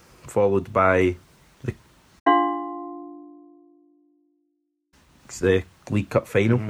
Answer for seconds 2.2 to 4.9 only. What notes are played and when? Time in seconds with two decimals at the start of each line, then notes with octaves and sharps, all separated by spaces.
2.26 D4 F4 G#4 F5 C6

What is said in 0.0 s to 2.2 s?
followed by the,